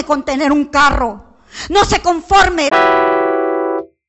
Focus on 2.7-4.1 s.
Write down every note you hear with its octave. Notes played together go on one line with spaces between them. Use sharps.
E4 F#4 G4 B4 C#5 E5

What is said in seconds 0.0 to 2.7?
con tener un carro. No se conforme